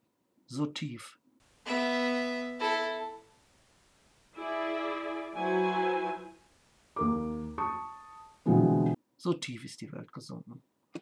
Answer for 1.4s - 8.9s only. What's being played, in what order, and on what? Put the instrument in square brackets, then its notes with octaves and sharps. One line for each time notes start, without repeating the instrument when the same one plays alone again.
[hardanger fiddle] B3 E5
E4 A4
[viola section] E4 G#4 D5
F#3 E4 B4 C5 G#5
[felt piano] D#2 A#4 D6
A5 C#6 D#6
B2 D3 E3 F3 G#3 C4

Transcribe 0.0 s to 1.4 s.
So tief,